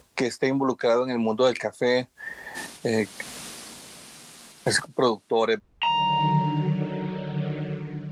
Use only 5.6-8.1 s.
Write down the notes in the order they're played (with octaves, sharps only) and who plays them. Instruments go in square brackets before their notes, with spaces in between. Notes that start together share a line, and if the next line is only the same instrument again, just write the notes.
[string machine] D3 D#3 F#3 [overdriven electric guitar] A#5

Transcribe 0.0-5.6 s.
que esté involucrado en el mundo del café, eh, productores,